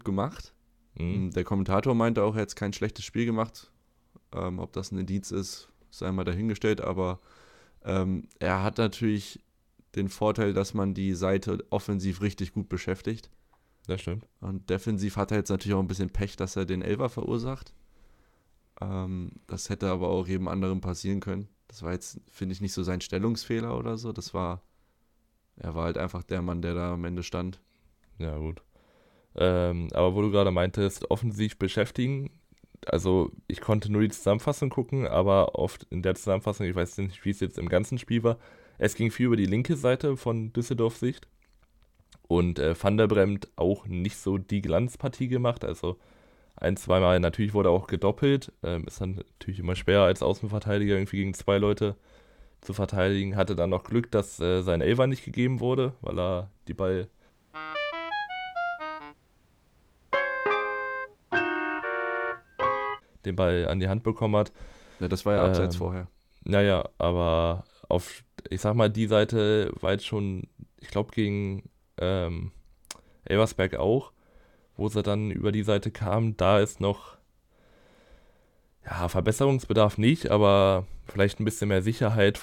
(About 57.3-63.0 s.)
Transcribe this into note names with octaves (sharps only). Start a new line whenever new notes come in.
D#3
D5
E4
G#5
F#5
F5
D#4
D3
C5 C#5 C6
G#4 D6
D#4 F4 F#4 G6 E7
F#4 A#4 D5
G#4 C5 B5 C#6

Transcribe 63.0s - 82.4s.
den Ball an die Hand bekommen hat. Ja, das war ja abseits ähm, vorher. Naja, aber auf, ich sag mal, die Seite war jetzt schon, ich glaube, gegen ähm, Elversberg auch, wo sie dann über die Seite kam. Da ist noch ja, Verbesserungsbedarf nicht, aber vielleicht ein bisschen mehr Sicherheit.